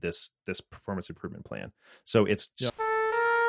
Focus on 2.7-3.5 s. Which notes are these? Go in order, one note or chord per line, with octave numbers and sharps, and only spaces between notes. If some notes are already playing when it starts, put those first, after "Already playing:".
A4
A#4